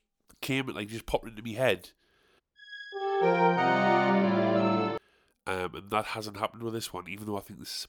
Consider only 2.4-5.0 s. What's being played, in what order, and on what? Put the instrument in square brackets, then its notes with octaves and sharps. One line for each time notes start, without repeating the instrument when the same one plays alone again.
[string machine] G#6
[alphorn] G4 [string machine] A4 G#6
[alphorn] F3 [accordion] A#4 G5 [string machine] G6
[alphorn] C3 [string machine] G3 F4 D5 [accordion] D#5 F#5 A#5
[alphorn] A2 [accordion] E4
[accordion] D3 F#3 E6 [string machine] A4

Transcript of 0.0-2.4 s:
came like just popped into my head.